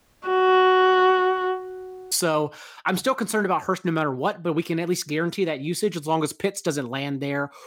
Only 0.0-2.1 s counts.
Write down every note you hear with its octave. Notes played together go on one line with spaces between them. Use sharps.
F#4